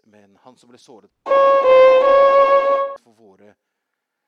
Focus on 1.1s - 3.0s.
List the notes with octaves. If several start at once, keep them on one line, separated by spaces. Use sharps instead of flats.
C#5
C5
C#5